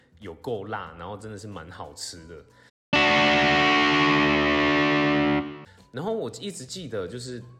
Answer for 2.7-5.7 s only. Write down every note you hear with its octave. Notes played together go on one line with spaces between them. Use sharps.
D4 F#4